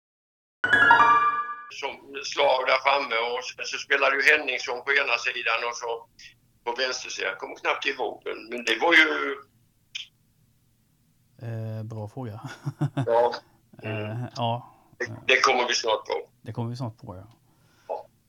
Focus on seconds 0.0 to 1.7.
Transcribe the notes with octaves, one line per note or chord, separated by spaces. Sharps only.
F#6
G#6
F6
A#5
D6